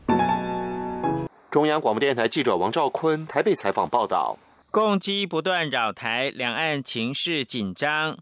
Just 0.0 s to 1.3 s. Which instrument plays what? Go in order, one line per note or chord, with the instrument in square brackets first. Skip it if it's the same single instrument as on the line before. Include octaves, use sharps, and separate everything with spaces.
[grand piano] B2 F#3 A5
G#5
A5
C#3 E3 G#5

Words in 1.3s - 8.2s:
中央广播电台记者王兆坤台北采访报道。攻击不断扰台，两岸情势紧张。